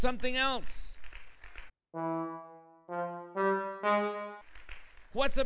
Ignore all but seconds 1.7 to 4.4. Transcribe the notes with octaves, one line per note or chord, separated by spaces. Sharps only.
E3
F3
G3
G#3